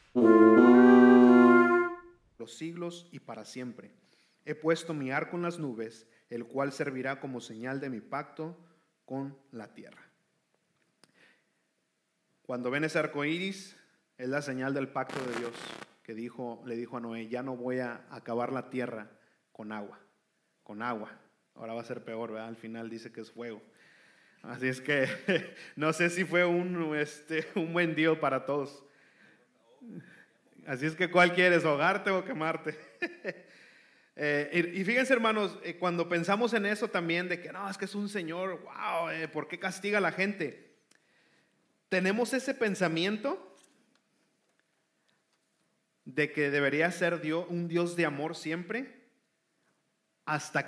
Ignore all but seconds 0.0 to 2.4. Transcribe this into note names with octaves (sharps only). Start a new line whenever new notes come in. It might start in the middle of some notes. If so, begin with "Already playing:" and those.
B2
A2 F4
A2
B2
G4
G4
F4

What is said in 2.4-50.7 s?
los siglos y para siempre. He puesto mi arco en las nubes, el cual servirá como señal de mi pacto con la tierra. Cuando ven ese arco iris, es la señal del pacto de Dios que dijo, le dijo a Noé: Ya no voy a acabar la tierra con agua, con agua. Ahora va a ser peor, ¿verdad? Al final dice que es fuego. Así es que no sé si fue un, este, un buen día para todos. Así es que, ¿cuál quieres? ¿Ahogarte o quemarte? Eh, y, fíjense, hermanos, eh, cuando pensamos en eso también, de que no, es que es un Señor, wow, eh, ¿por qué castiga a la gente? Tenemos ese pensamiento de que debería ser Dios, un Dios de amor siempre, hasta